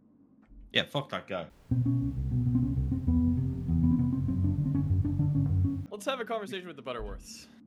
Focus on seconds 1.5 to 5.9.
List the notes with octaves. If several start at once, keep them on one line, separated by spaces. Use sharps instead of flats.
B2 C4
B2 C#4
C2
C2
B2
B2
C4
C2 C#4
C2
F1 C4
E2 B3
F1
C3
F1
E2
F1 B3
C4
C3 B3
F#1 C4
F#2 C4
F#1 D4
D3
C4
F#1 C#4
F#2
F#1 D4
D3 D4
G#1 C#4
F#2
C#4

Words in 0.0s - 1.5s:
Yeah, fuck that guy.